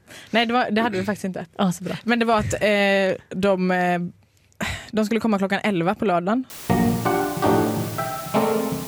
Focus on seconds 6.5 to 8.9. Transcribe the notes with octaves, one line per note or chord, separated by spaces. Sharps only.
A#1 F#3 A#3 A#5
D4 F4 G4 F#5
A2 F3 D4 D#4 F#4 G4
E5 G5
G#3 A3 C4 A#4 D5